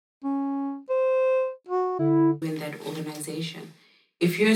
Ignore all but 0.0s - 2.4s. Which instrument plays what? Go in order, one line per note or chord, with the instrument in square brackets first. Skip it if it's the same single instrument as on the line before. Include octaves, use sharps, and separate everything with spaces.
[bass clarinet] C#4
C5
F#4
[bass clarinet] D3 [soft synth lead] E4